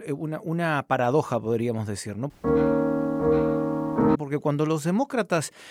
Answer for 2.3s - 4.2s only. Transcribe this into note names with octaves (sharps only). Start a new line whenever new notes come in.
D#3 A#3 C#4
D#3 A#3 C#4
C3 D#3 A3 D#4